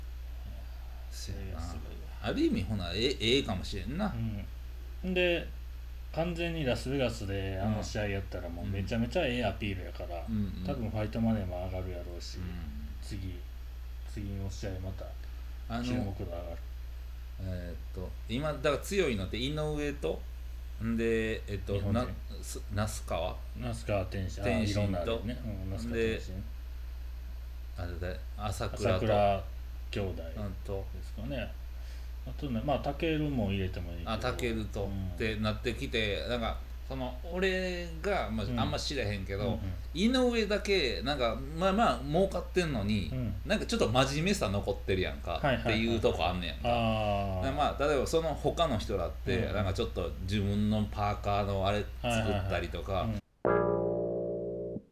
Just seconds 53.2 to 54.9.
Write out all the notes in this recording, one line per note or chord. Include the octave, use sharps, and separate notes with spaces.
A#1 G3 G#4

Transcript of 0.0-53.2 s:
それがすごいわある意味ほなええええかもしれんな。うん、で完全にラスベガスであの試合やったらもうめちゃめちゃええアピールやから、うん。うん。多分ファイトマネーも上がるやろうし、うん。次次の試合またあ注目の度上がるえーっと今だから強いのって井上とんでえっと日本人。なす那須川。那須川天心。あ天心いろんなあるよとね、うん、那須川で天心。あれだ朝倉と。朝倉兄弟うんと。ですかね。あとねまあタケルも入れてもいいけど。あタケルと、うん。ってなってきてなんかその俺が、まあうん。あんま知らへんけど、井上だけなんかまあまあ儲かってんのに、うん。なんかちょっと真面目さ残ってるやんか、っていうとこあんねやんか。まあ、例えばその他の人だって、うん。なんかちょっと自分のパーカーのあれ作ったりとか、はいはいはい。